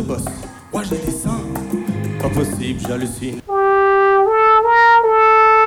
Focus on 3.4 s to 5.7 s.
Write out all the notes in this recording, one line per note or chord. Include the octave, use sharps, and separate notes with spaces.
G4
A4
A#4
A4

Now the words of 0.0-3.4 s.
bosses? J'hallucine,